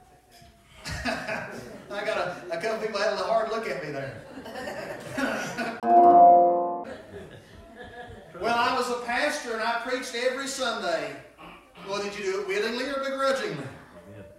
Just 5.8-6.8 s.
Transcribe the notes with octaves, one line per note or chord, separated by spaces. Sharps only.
A#2
B2
C#3
G2
F3